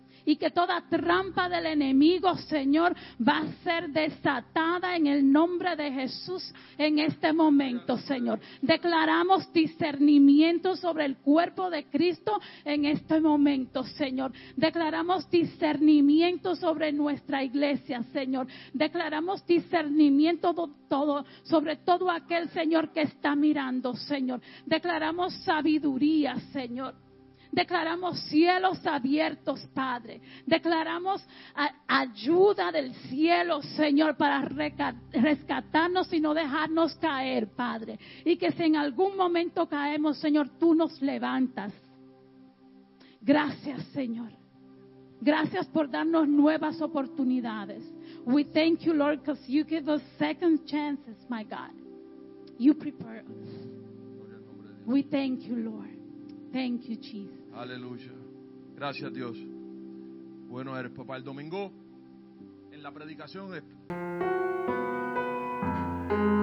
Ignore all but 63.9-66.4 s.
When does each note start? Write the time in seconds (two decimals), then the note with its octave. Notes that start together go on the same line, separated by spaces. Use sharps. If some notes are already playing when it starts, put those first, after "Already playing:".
Already playing: F3
64.21 F#4
64.68 B3
65.16 B4
65.62 F2
66.10 G#3